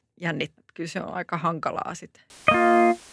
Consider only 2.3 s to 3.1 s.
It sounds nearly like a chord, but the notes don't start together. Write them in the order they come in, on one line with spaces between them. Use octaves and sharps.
D#5 A#3 F4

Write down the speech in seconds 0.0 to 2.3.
jännittä. Kyllä se on aika hankalaa sitten.